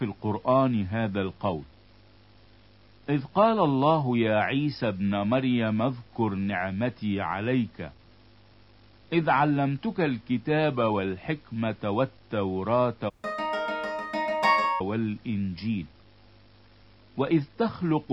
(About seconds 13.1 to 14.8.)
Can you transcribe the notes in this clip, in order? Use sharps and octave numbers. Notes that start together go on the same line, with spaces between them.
D#5
D#4
A#4
D#4
D#5
D#5
D#4
D#4
C#5 A#5 C#6
C#5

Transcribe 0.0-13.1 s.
القرآن هذا القول. إذ قال الله يا عيسى ابن مريم اذكر نعمتي عليك. إذ علمتك الكتاب والحكمة والتوراة